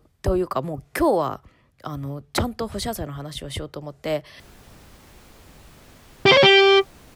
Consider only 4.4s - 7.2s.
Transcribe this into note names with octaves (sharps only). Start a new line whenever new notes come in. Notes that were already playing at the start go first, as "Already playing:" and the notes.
G4
C5
C#5
G4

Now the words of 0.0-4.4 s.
というかもう今日はあの、ちゃんと干し野菜の話をしようと思って、